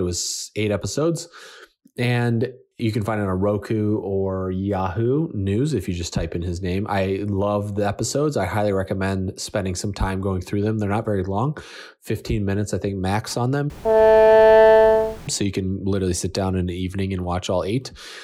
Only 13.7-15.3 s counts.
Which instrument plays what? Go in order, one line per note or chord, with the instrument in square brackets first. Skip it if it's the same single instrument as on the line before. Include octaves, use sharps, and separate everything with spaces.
[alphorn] A3